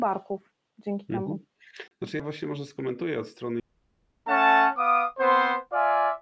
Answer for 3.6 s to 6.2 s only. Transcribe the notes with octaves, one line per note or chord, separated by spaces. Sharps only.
A3 C#4 F#5 A5
B3 F5 D6 D#6
B3 C4 C5
F4 D5 E5 F5 G#5